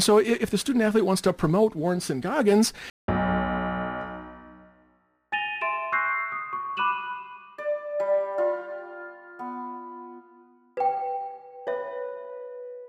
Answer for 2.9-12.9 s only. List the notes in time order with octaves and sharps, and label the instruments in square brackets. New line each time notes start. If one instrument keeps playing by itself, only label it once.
[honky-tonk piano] B1
[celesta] G#5 A6 A#6 D#7 F7 G7
E5 C6 A6 D7 E7
C#6 E6 F#6 G6 A#6 C7
D#6
C#6
B5 D6 F#6 D#7 E7 F#7
[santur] D5
G3
F4
B3
[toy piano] B4 G5
[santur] B4 [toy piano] C#5 E5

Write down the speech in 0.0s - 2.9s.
So if the student athlete wants to promote Warrants and Goggins,